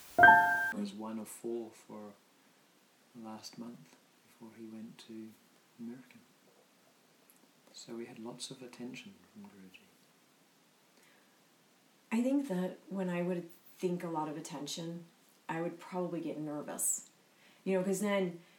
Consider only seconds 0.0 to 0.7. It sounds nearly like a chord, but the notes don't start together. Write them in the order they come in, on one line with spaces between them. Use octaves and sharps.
F5 G6 A5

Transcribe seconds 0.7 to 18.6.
I was one of four for last month before he went to America. So we had lots of attention from Guruji. I think that when I would think a lot of attention, I would probably get nervous. You know, because then